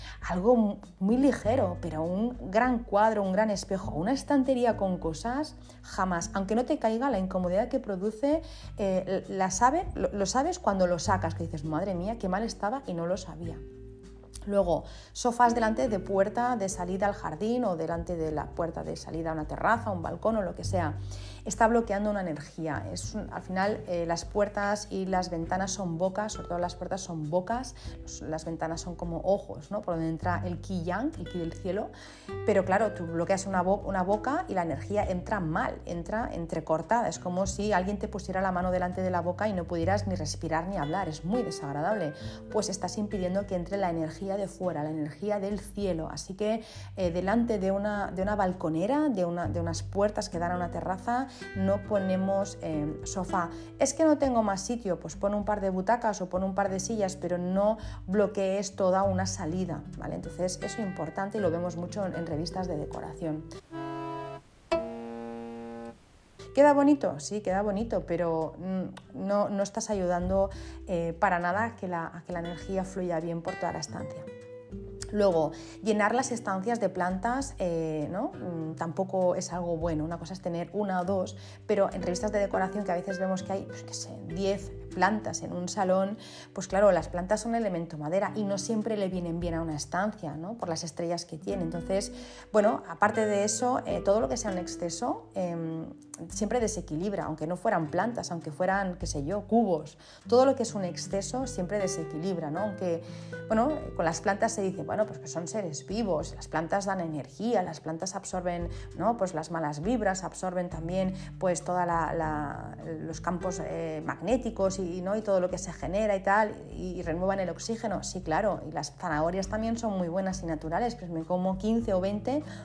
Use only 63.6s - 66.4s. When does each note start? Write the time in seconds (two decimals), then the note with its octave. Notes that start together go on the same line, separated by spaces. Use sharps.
63.72 C#3 E4
64.72 A#2 E4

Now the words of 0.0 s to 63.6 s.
algo muy ligero, pero un gran cuadro, un gran espejo, una estantería con cosas, jamás. Aunque no te caiga la incomodidad que produce, eh, la sabe, lo sabes cuando lo sacas, que dices, madre mía, qué mal estaba y no lo sabía. Luego, sofás delante de puerta de salida al jardín o delante de la puerta de salida a una terraza, un balcón o lo que sea está bloqueando una energía. Es al final eh, las puertas y las ventanas son bocas, sobre todo las puertas son bocas, las ventanas son como ojos, ¿no? por donde entra el ki yang, el ki del cielo, pero claro, tú bloqueas una, boca y la energía entra mal, entra entrecortada, es como si alguien te pusiera la mano delante de la boca y no pudieras ni respirar ni hablar, es muy desagradable, pues estás impidiendo que entre la energía de fuera, la energía del cielo, así que eh, delante de una, de una balconera, de, una, de unas puertas que dan a una terraza, no ponemos eh, sofá. Es que no tengo más sitio, pues pon un par de butacas o pon un par de sillas, pero no bloquees toda una salida, ¿vale? Entonces eso es importante y lo vemos mucho en, revistas de decoración.